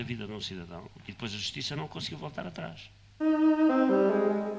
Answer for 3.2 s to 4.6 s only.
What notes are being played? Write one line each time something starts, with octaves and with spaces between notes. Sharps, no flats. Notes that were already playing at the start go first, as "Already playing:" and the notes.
Already playing: D#4
C4
G3
G#3
G#3